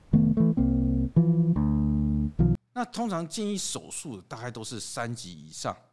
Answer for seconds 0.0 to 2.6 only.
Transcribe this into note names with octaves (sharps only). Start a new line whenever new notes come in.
F1 D#3 A3 B3
E3 A3
C2 A#3 C4
E3 F3
D2
B1 D#3 F3